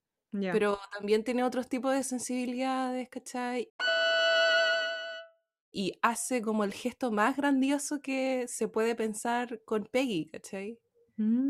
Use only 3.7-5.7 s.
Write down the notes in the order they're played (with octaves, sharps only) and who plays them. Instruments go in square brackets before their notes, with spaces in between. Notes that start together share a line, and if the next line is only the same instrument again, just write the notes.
[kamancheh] E5 F#6